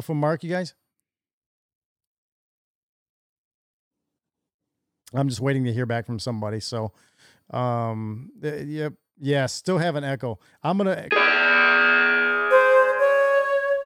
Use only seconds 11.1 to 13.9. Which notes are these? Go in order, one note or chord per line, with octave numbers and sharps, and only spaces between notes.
G#4 D5
C5
C#5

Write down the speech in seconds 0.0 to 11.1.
from Mark? You guys? I'm just waiting to hear back from somebody. So, um, uh, yep. Yeah, still have an echo. I'm gonna